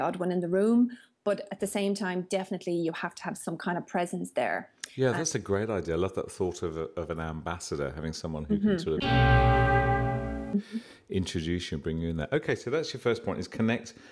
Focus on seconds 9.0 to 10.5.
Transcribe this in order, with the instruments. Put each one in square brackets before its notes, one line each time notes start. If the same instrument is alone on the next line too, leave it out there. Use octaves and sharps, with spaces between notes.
[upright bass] B1 A#2 [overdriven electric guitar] A3 C#4 [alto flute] G4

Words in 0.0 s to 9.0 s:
odd one in the room, but at the same time, definitely you have to have some kind of presence there. Yeah, that's a great idea. I love that thought of, a, of an ambassador, having someone who mm-hmm, can sort